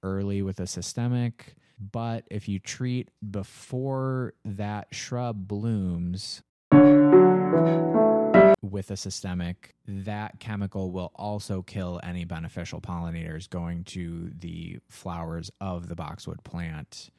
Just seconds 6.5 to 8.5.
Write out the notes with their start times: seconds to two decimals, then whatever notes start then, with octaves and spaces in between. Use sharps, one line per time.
6.72 D3 C#5
7.12 F#3
7.53 E3
7.94 A3
8.34 G3 E5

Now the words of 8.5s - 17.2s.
with a systemic that chemical will also kill any beneficial pollinators going to the flowers of the boxwood plant